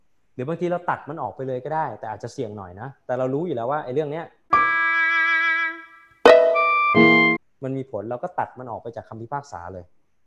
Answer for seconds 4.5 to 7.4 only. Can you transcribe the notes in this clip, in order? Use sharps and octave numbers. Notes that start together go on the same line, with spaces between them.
E4 D6
B4 D#5 E5
D6
E3 A#3 G#4 C6